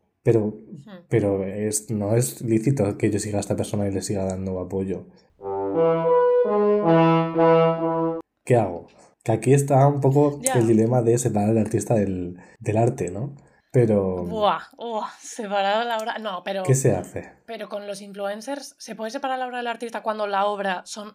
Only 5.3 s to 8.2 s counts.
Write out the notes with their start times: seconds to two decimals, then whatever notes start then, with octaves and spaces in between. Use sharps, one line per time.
5.41 G2
5.74 E3
6.05 B4
6.45 G#3
6.84 E3
7.34 E3
7.77 E3